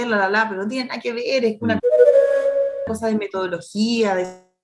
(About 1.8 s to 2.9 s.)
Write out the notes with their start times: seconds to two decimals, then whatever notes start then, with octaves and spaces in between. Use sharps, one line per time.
1.83 B4
1.91 D#5
1.98 B4
2.05 D5
2.13 C#5